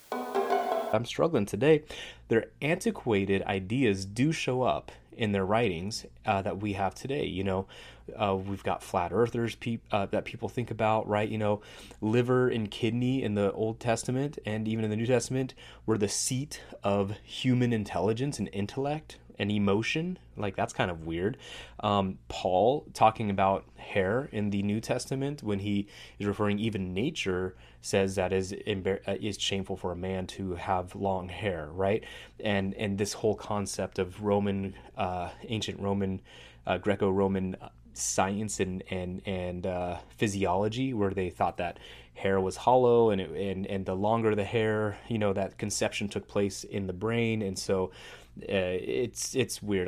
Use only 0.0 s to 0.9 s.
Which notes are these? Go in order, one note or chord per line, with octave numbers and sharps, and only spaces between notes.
B3
A#3 G4
F5 F#5
E5